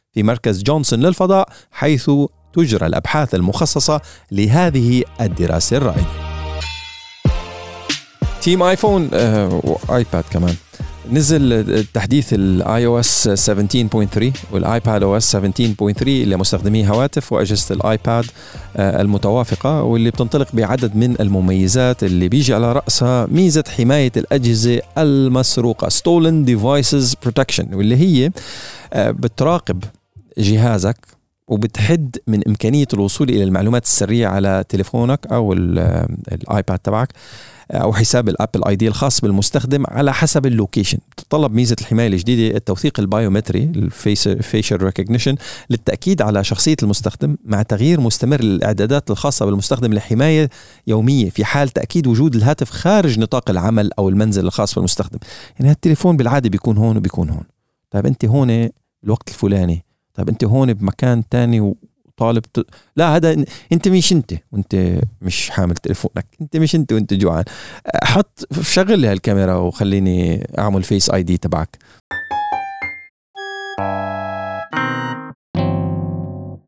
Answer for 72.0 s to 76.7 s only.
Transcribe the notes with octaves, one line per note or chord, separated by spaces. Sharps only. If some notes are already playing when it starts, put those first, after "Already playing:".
A6
G#5
G5
C7
G4 G#6
G2 E5 G#5
B2 D#3 C4 A#5 F#6
G1 E3 F#3 C4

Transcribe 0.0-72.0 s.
في مركز جونسون للفضاء حيث تجرى الأبحاث المخصصة لهذه الدراسة الرائدة. تيم ايفون وايباد كمان. نزل تحديث ال iOS 17.3 وال iPadOS 17.3 لمستخدمي هواتف وأجهزة الآيباد آه، المتوافقة واللي بتنطلق بعدد من المميزات اللي بيجي على رأسها ميزة حماية الأجهزة المسروقة stolen devices protection واللي هي آه، بتراقب جهازك وبتحد من إمكانية الوصول إلى المعلومات السرية على تليفونك أو الآيباد تبعك أو حساب ال Apple ID الخاص بالمستخدم على حسب ال location. تتطلب ميزة الحماية الجديدة التوثيق البايومتري ال facial recognition للتأكيد على شخصية المستخدم مع تغيير مستمر للإعدادات الخاصة بالمستخدم لحماية يومية في حال تأكيد وجود الهاتف خارج نطاق العمل أو المنزل الخاص بالمستخدم. يعني التليفون بالعادة بيكون هون وبيكون هون. طيب أنت هون الوقت الفلاني طيب انت هون بمكان تاني طالب ت... لا هذا انت مش انت وانت مش حامل تليفونك انت مش انت وانت جوعان. حط شغل لي هالكاميرا وخليني أعمل فيس اي دي تبعك.